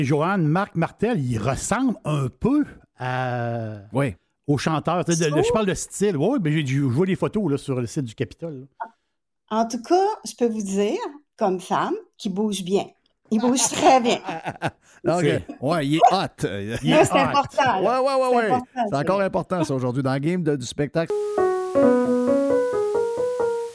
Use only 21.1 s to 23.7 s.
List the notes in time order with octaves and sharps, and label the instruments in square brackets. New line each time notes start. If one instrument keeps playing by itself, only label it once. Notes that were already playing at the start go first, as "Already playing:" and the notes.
Already playing: [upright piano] G#4
F#4
C#4
B3
B3
C#4
B4
G#4
A#4
B4
A#4